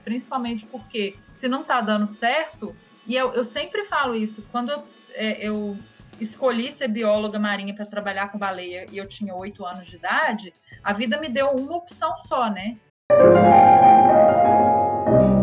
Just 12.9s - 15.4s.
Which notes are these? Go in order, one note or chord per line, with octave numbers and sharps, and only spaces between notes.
D5
G#2 F3 G#3 C5
F5
G#5
G5
G5
G#5
G5
G5
D#5
F5
F5
G#5
C2 C3 G3 D#5